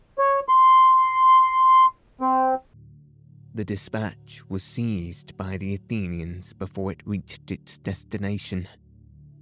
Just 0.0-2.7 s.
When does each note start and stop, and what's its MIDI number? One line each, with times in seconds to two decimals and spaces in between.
0.19 0.40 73
0.49 1.86 84
2.21 2.54 60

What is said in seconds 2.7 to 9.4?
the dispatch was seized by the Athenians before it reached its destination.